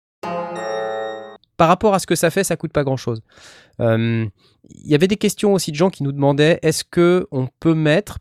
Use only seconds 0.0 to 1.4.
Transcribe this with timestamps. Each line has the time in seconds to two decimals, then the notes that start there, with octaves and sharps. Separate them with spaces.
0.23 F3 G#3
0.55 A2 A#6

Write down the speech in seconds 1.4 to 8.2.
par rapport à ce que ça fait, ça coûte pas grand chose. Il y avait des questions aussi de gens qui nous demandaient est-ce que on peut mettre,